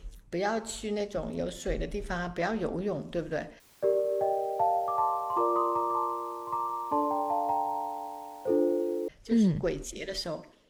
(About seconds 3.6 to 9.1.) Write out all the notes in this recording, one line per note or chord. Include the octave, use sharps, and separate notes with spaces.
G4 A#4 D5
D#5 G5
F5 A5
D6
A5 C6
C6
F4 A#4 D5 A#5 D6
C6 D#6
A#5 D6
D6
A5 C6
C6
A#5 D6
D4 A4 D5 A5 C6
G5 A#5
F5 A5
G5 A#5
D4 F4 A4 C5